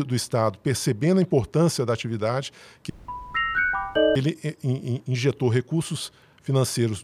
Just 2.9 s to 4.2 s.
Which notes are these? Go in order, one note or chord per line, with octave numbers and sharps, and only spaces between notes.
B5
E6 A#6 C7 F7
F#6 G6 C#7
G5 B5 D6
D#4 A4 D5 D#5 G6 F#7